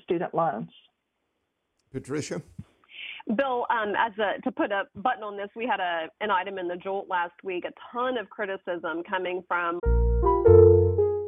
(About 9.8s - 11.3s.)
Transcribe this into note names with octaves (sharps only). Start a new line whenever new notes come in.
A#1 A#4
F4 G4 B5
F#2 F4 A4 A#4
G#4